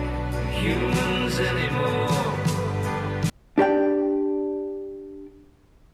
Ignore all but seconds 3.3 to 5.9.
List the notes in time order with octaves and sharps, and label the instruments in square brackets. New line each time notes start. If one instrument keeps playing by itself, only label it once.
[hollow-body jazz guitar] D4 G4 D5 G5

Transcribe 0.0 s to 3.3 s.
humans anymore.